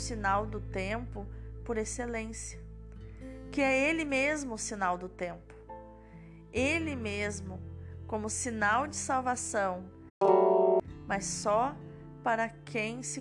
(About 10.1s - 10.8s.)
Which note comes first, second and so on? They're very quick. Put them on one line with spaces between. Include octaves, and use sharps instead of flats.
G3 A3 F#3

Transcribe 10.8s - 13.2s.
mas só para quem se